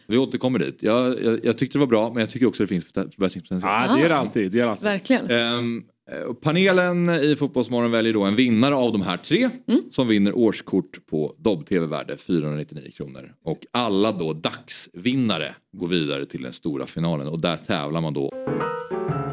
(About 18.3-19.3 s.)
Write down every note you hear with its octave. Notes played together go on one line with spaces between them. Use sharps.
C4
D3 E3 G#3 A3 B3
A#4 B4 D#6 E6 F#6
F#3 A3 G4
D2 C#3 E6